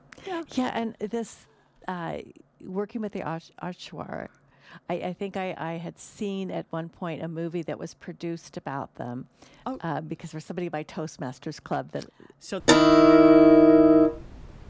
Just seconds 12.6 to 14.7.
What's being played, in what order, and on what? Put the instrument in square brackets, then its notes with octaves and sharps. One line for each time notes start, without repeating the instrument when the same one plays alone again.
[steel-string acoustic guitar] D#3 E4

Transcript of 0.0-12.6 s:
yeah, yeah, and this uh, working with the Achuar. I, I, think I, I, had seen at one point a movie that was produced about them, oh. uh, because there's somebody by Toastmasters Club that. So